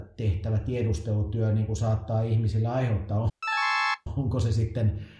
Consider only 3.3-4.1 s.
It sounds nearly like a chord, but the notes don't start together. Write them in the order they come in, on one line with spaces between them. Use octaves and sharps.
E6 A5 G#5 C#6 C6